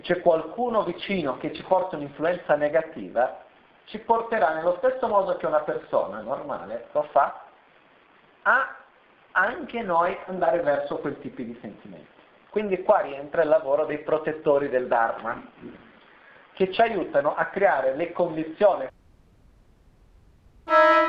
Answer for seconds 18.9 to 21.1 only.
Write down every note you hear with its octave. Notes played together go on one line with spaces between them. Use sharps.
D#4 E4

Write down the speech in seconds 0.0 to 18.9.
c'è qualcuno vicino che ci porta un'influenza negativa, ci porterà nello stesso modo che una persona normale lo fa a anche noi andare verso quel tipo di sentimenti. Quindi qua rientra il lavoro dei protettori del Dharma, che ci aiutano a creare le condizioni